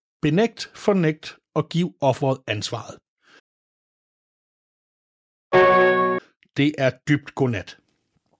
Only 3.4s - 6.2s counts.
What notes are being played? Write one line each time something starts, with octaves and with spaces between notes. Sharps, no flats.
B2 F#3 C#5